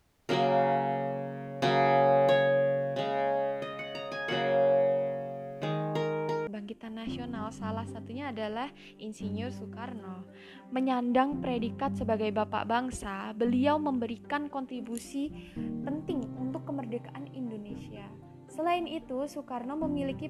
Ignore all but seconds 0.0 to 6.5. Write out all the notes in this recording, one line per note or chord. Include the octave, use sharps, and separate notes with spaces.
C#3 F#3 A#3 A#4
C#3 F#3 A#3
C#5
C#3 G#3
D#5
F#5
A#5
G#5
C#3 F#3 A#3 F#5
D#3 G#3
A#4
A#4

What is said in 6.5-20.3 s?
kebangkitan nasional salah satunya adalah Insinyur Soekarno. Menyandang predikat sebagai bapak bangsa, beliau memberikan kontribusi penting untuk kemerdekaan Indonesia. Selain itu, Soekarno memiliki